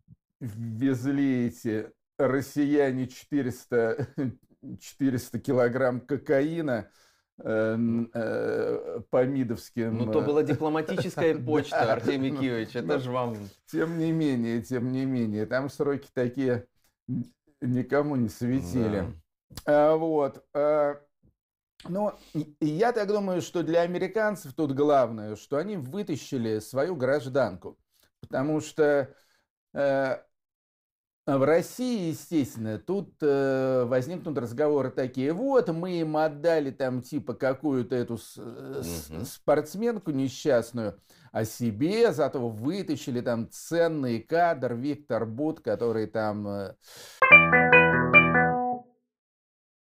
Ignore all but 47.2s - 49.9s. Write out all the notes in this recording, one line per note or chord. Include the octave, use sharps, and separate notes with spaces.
C5
E2 D5
B3
E2 B4
B2
E2 D5
B3